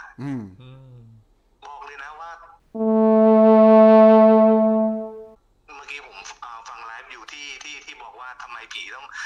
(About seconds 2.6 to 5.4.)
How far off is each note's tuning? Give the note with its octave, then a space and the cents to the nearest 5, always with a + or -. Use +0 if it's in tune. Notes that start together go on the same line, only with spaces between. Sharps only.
A3 -5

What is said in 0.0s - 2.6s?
อืม อืมบอกเลยนะว่า